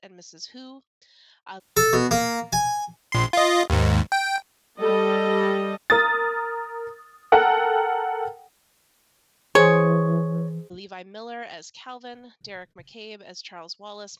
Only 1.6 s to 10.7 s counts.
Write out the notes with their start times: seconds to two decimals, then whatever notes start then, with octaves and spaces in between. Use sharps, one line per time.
1.77 A4
1.93 B2
2.11 A#3
2.53 G#5
3.12 A#1 C6
3.33 F4 D#5
3.70 D#2 G#2
4.12 G5
4.79 G3 A4 D#5
5.90 A#4 D#6 A6
7.32 A4 A#4 F#5 G5
9.55 E3 G#4 C5 C#5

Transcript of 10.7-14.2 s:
Levi Miller as Calvin, Deric McCabe as Charles Wallace,